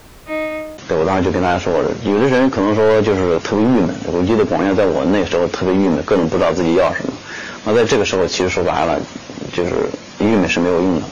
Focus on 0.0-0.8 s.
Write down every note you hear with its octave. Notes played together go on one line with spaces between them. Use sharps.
D#4